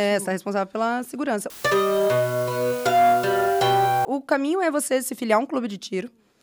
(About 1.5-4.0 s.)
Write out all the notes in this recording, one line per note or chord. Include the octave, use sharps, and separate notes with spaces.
D5
G3 D#5
B2
B3
B2 F5
G3
B2 G5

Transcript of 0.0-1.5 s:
É, você tá responsável pela segurança.